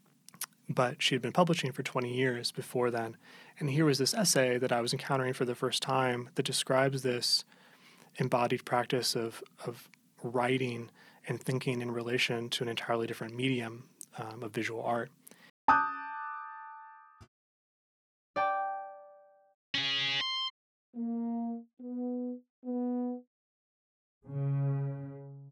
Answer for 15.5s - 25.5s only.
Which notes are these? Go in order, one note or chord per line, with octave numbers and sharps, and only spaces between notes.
A5 D6 D#6 F#6 G6
D5 G5 A5
C#4 G#4
C6
A#3
B3
B3
C#3